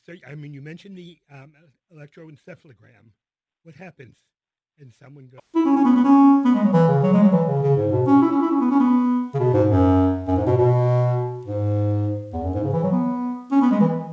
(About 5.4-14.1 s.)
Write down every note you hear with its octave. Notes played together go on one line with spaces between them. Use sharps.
E4
C#4
C#4
B3
B3
C#4
B3
G#3
F#3
E3
C#3
F#3
G#3
F#3
E3
C#3
C#3
G#2
B2
C#4
E4
C#4
E4
C#4
B3
C#4
B3
C#3
B2
G#2
F#2
F#2
G#2
B2
B2
G#2
E2
F#2
G#2
C#3
E3
F#3
B3
C#4
B3
G#3
E3